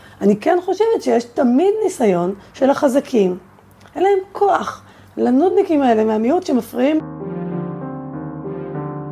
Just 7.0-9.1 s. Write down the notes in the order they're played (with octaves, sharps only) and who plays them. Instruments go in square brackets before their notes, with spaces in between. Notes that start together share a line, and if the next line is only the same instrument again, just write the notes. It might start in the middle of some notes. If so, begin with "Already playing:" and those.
Already playing: [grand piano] D#2 C4
[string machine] F3 [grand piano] G3
[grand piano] D3
C4
D#2
[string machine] F3 [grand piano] G3
[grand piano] D3